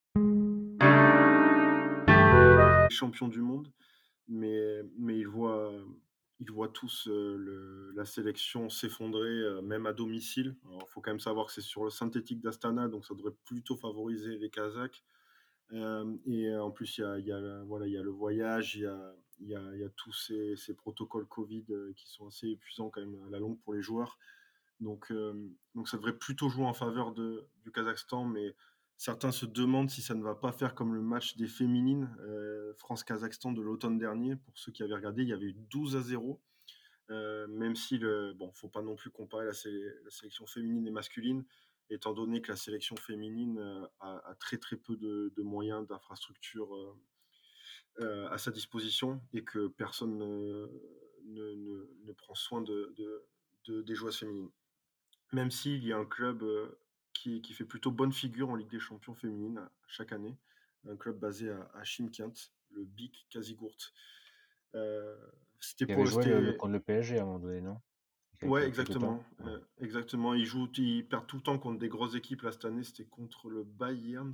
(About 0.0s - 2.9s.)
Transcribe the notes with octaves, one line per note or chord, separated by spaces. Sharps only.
G#3
C#3 G3 A3 D4 D#4
G2 D3 E3 A3 G4
F1 F#4 B4
D#5